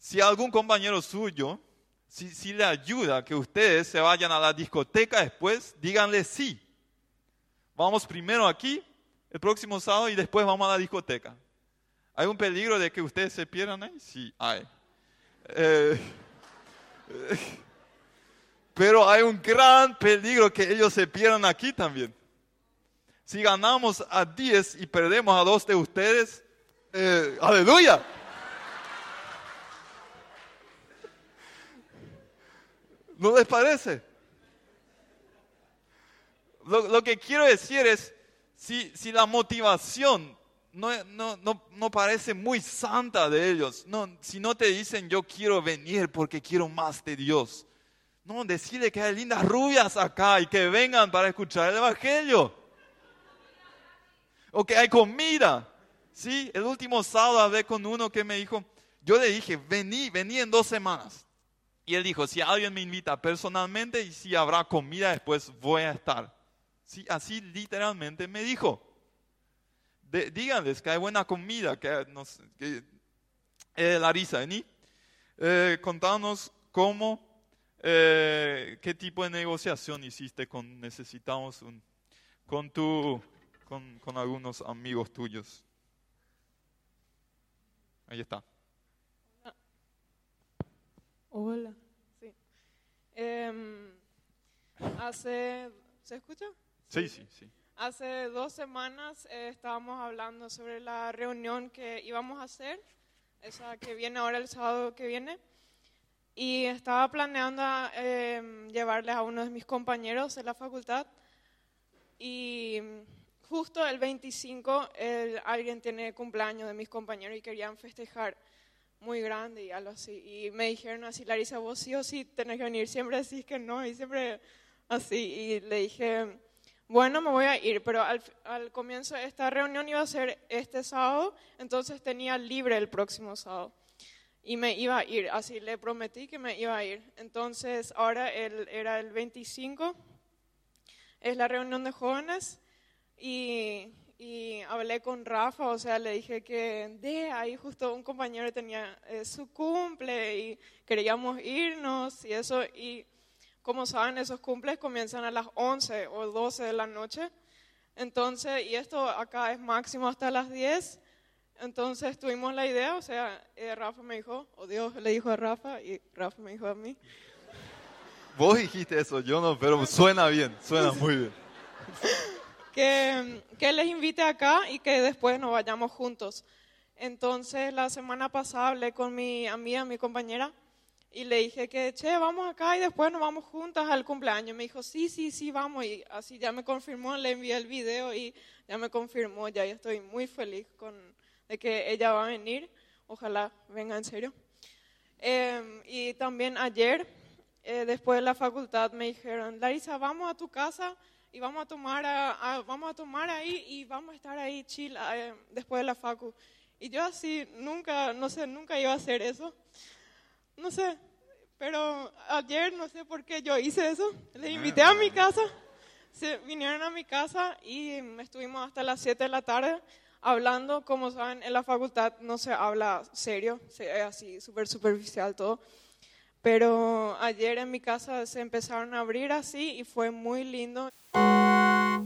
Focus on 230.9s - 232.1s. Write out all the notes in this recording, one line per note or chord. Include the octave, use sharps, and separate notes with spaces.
C#2 F#4 F#5 C6